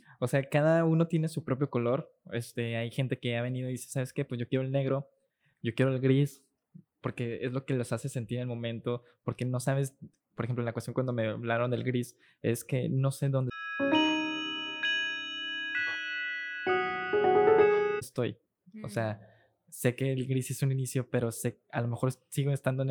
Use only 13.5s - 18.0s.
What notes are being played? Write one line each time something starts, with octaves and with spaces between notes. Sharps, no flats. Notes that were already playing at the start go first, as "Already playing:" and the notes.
Already playing: E6 G#6 D#7
C#4
D#4 G#6 D#7 F#7
G#6 D#7 F#7
F#6 B6 E7
F#4 D#6 F#6 C#7 F#7
G#4
F#4
G#4
A4
G#4 G#6 C#7 E7